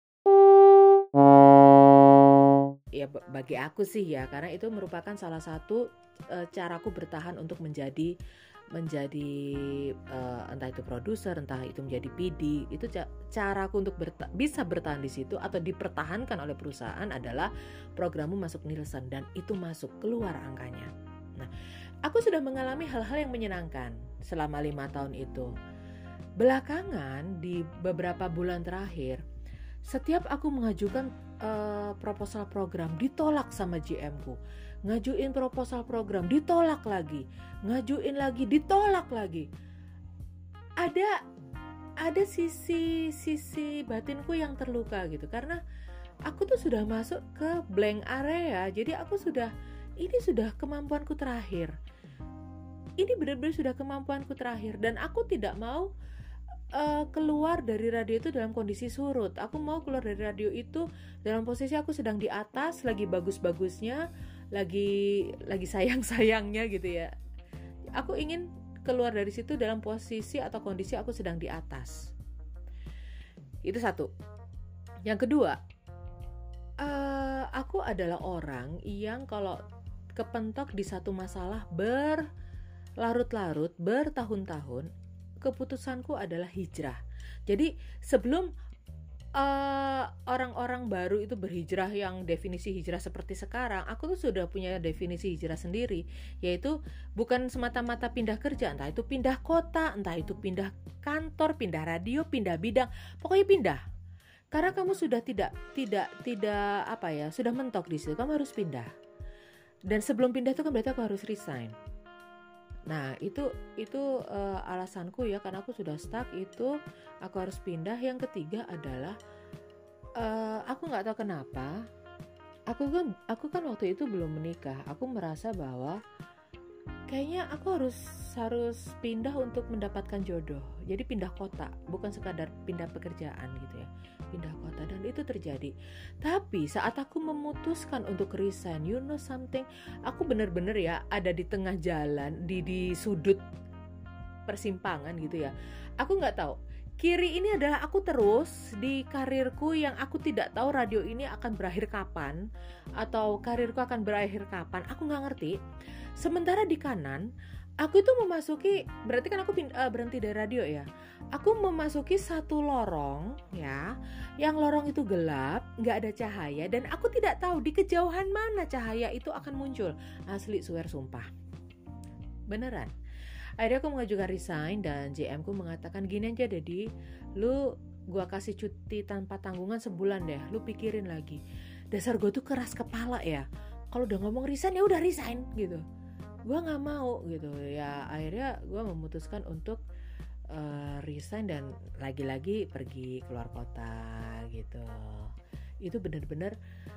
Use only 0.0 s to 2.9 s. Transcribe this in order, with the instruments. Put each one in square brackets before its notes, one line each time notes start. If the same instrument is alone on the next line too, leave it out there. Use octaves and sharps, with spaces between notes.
[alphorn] G4
C#3